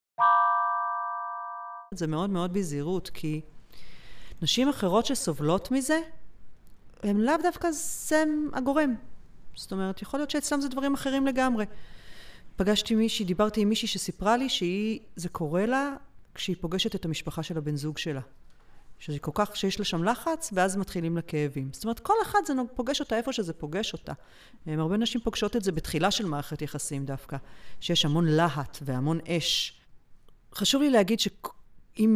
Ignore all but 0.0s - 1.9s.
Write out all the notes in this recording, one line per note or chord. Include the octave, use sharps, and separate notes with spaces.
F5 A#5 B5 D6 G6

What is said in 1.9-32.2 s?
את זה מאוד מאוד בזהירות, כי נשים אחרות שסובלות מזה, הם לאו דווקא זה הגורם. זאת אומרת, יכול להיות שאצלם זה דברים אחרים לגמרי. פגשתי מישהי, דיברתי עם מישהי שסיפרה לי שהיא, זה קורה לה כשהיא פוגשת את המשפחה של הבן זוג שלה. שזה כל כך, שיש לה שם לחץ, ואז מתחילים לה כאבים. זאת אומרת, כל אחד זה פוגש אותה איפה שזה פוגש אותה. הרבה נשים פוגשות את זה בתחילה של מערכת יחסים דווקא, שיש המון להט והמון אש. חשוב לי להגיד ש... אם